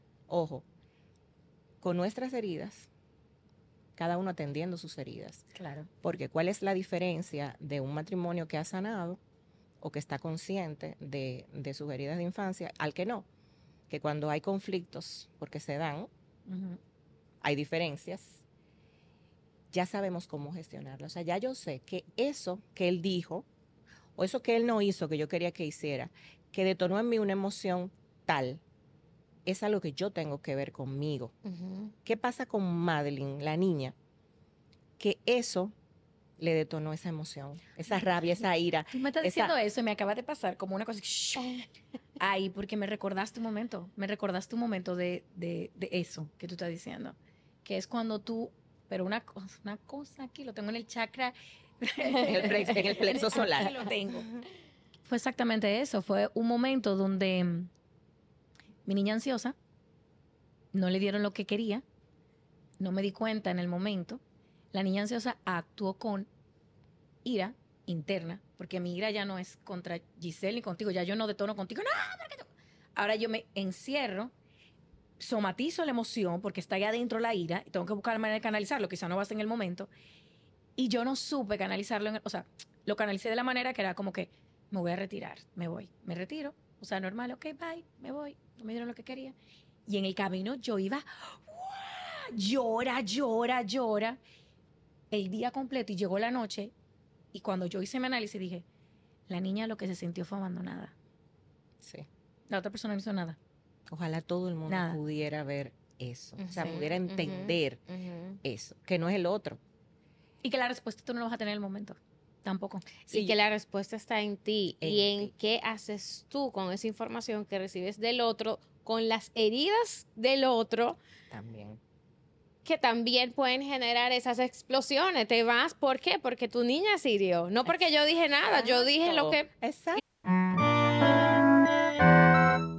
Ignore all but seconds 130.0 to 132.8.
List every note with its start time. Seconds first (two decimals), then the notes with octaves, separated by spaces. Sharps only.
130.25 F#3
130.57 A#2 D4 D6
131.01 C#4 E4
131.65 D4 B6
131.99 E2 C5 D5 F#5
132.34 E6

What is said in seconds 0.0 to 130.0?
Ojo, con nuestras heridas, cada uno atendiendo sus heridas. Claro. Porque ¿cuál es la diferencia de un matrimonio que ha sanado o que está consciente de, de sus heridas de infancia al que no? Que cuando hay conflictos, porque se dan, hay diferencias, ya sabemos cómo gestionarlo. O sea, ya yo sé que eso que él dijo, o eso que él no hizo, que yo quería que hiciera, que detonó en mí una emoción tal, es algo que yo tengo que ver conmigo. ¿Qué pasa con Madeline, la niña? Que eso le detonó esa emoción, esa rabia, esa ira. Tú me estás esa- diciendo eso y me acaba de pasar como una cosa. Ay, porque me recordaste un momento. Me recordaste un momento de, de, de eso que tú estás diciendo. Que es cuando tú. Pero una, co- una cosa aquí, lo tengo en el chakra. En el en el plexo solar. Aquí lo tengo. Fue exactamente eso. Fue un momento donde mm, mi niña ansiosa no le dieron lo que quería. No me di cuenta en el momento. La niña ansiosa actuó con ira interna, porque mi ira ya no es contra Giselle ni contigo, ya yo no detono contigo, no, porque tú-". Ahora yo me encierro, somatizo la emoción, porque está ahí adentro la ira, y tengo que buscar la manera de canalizarlo, quizá no va en el momento, y yo no supe canalizarlo, en el- o sea, lo canalicé de la manera que era como que me voy a retirar, me voy, me retiro, o sea, normal, ok, bye, me voy, no me dieron lo que quería. Y en el camino yo iba, llora, llora, llora, el día completo y llegó la noche, y cuando yo hice mi análisis dije, la niña lo que se sintió fue abandonada. Sí. La otra persona no hizo nada. Ojalá todo el mundo Nada. pudiera ver eso, o sea, Sí. pudiera entender eso, que no es el otro. Y que la respuesta tú no la vas a tener en el momento. Tampoco. Sí. Y que la respuesta está en ti En y en ti. qué haces tú con esa información que recibes del otro, con las heridas del otro, También. Que también pueden generar esas explosiones. Te vas, ¿por qué? Porque tu niña se hirió. No porque yo dije nada, yo dije lo que, Exacto.